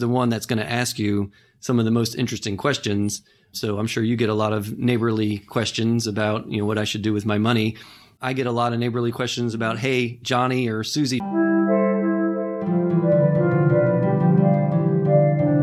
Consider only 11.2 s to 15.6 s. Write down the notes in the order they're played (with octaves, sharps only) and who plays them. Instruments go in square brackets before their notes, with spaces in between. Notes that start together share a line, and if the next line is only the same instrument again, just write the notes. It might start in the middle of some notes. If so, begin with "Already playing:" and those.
Already playing: [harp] G3
[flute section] E4
A4 C5 E5
E4
A4 C5 E5
[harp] G3
[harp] F3 [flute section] F4
[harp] E3
[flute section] B4 D5
[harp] D3
[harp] C3 [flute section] F4
[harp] B2
[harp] D3 [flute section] B4 D5
[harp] F3
[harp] G3 [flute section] G4
[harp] F3
[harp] G3 [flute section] D5 F5
[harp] F3
[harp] E3 [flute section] G4
[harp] D3 [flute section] D5 F5
[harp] C3 [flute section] D4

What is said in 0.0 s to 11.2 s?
the one that's going to ask you some of the most interesting questions. So I'm sure you get a lot of neighborly questions about, you know, what I should do with my money. I get a lot of neighborly questions about, hey, Johnny or Susie